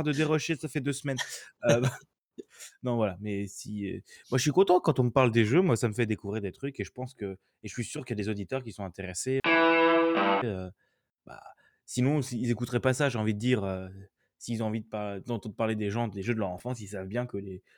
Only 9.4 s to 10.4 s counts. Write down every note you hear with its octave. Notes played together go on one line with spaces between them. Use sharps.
E3
G2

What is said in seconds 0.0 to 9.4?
de dérocher, ça fait deux semaines. Euh, non, voilà, mais si. euh, Moi je suis content quand on me parle des jeux, moi ça me fait découvrir des trucs et je pense que. Et je suis sûr qu'il y a des auditeurs qui sont intéressés.